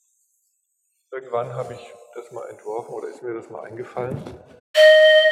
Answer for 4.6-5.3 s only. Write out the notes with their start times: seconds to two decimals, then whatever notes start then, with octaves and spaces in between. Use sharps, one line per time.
4.76 D#5